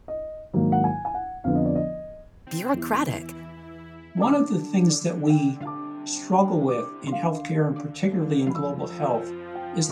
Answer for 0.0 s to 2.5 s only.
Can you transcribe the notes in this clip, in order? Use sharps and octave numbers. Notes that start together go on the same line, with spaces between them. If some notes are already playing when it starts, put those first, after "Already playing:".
D#5
G#2 D#3 F#3 A#3
F#5
G#5
G#5
F#5
F2 D3 F3 B3 F5
D#5
D5
D#5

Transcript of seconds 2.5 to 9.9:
bureaucratic. One of the things that we struggle with in healthcare and particularly in global health is